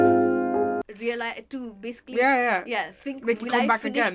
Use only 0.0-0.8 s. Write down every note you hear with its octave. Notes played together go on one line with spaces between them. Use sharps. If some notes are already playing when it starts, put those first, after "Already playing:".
Already playing: G#2 G#3 C4 F4
G#4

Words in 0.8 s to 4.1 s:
realize to basically Yeah, yeah. yeah think Make will come I back finish again.